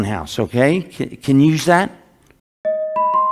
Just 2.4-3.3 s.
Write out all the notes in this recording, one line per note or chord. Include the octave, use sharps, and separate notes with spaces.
D#5
B5
C6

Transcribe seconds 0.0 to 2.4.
house, okay? Can, can you use that?